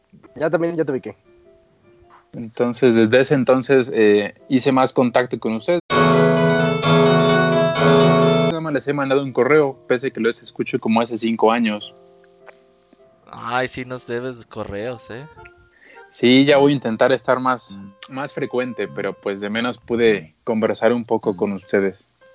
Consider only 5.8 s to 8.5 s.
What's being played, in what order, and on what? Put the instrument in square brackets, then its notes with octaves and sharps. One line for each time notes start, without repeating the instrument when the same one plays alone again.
[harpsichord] E2 C#3 A3 C#4 F#4 F#5
B4 B5
B4 B5
F#5
A4 A5
E2 C#3 A3 C#4 A4 A5
F#4 F#5
A5
F#4 F#5
E4
E2 C#3 A3 C#4 F#5
A5
F#4 F#5
A4 A5